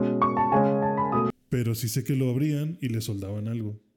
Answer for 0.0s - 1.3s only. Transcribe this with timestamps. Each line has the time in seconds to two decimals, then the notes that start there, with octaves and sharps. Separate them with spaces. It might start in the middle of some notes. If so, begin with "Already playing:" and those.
Already playing: B2 G#3 C#4
0.22 C#6
0.37 A5
0.52 C#3 G#3 C#4 G#5
0.82 A5
0.97 B5
1.12 B2 A3 D#6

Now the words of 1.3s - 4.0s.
Pero sí sé que lo abrían y le soldaban algo.